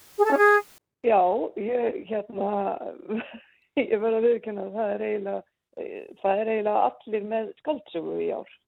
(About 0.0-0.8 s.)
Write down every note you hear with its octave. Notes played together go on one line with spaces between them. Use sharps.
G#4
A4
C#4
G#4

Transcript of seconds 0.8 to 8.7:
Já, ég, hérna, ég verði að viðkynna að það er eiginlega, eh, það er eiginlega allir með skaldsögu í ár.